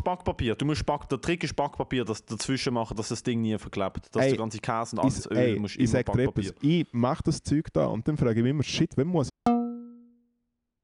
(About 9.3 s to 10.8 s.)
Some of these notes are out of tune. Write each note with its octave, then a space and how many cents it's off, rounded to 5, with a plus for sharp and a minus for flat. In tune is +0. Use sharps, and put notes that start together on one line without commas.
A#3 +40 E6 +0